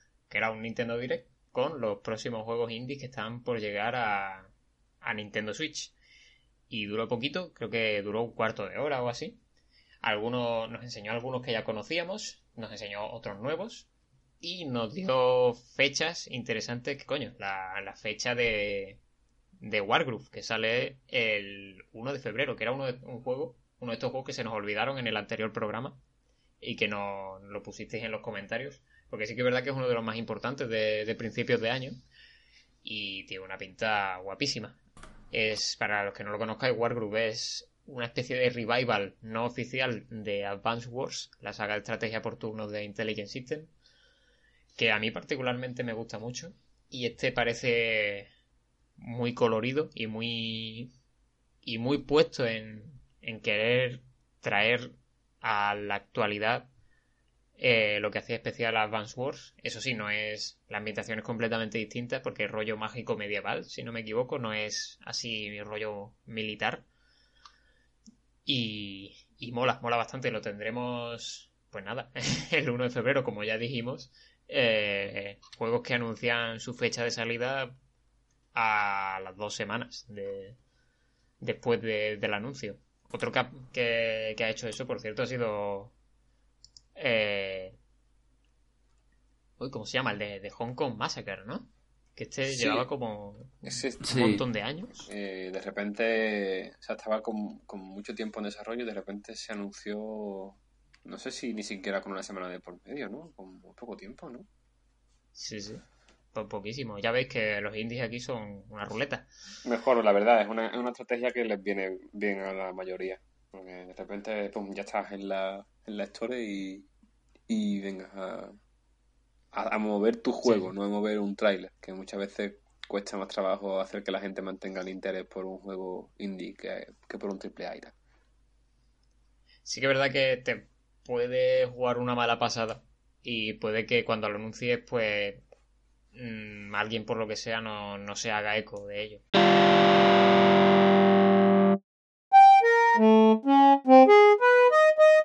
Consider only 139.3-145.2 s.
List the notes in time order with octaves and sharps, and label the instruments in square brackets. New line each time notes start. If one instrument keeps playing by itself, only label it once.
[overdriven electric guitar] G3 F4
[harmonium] G5
A#4
A3
C#4
C4
G#4
B4
D#5
D#5